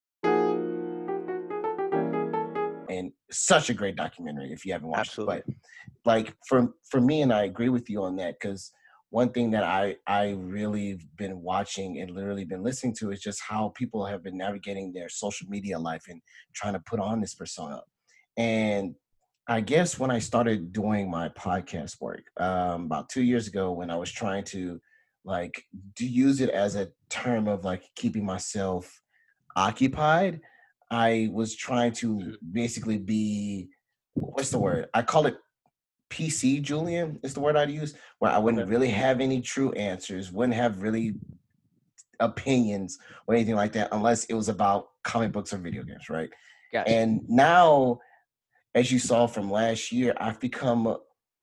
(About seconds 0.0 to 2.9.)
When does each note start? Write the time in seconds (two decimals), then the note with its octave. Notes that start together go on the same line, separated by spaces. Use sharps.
0.23 F3 A#3 D#4 F#4 G#4
1.08 G4
1.28 F#4
1.50 G#4
1.64 A4
1.78 G4
1.92 E3 G3 A#3 C#4 G4
2.13 G#4
2.33 A4
2.55 G#4